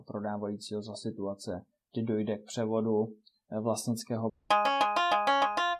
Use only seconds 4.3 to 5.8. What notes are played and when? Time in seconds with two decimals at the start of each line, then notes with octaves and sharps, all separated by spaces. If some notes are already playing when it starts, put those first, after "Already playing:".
4.50 G#3
4.65 C#4
4.81 G#3
4.96 F4
5.12 G#3
5.27 C#4
5.42 G#3
5.57 F4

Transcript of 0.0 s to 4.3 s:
prodávajícího za situace, kdy dojde k převodu eh, vlastnického